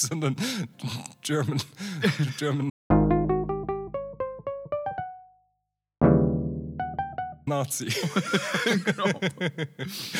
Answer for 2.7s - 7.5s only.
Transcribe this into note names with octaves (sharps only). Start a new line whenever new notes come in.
G#1 G#2 D#3 F4
F4
F#4
G4
G4
C#5
C5
C#5
D5
G5
F#5
D#2 C#3 E3 G3
F#5
G5
F#5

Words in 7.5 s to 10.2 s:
Nazi. genau.